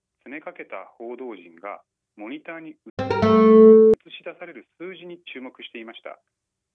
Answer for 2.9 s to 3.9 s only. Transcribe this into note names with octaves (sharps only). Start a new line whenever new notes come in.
C4
A#4
A3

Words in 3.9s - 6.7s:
し出される数字に注目していました。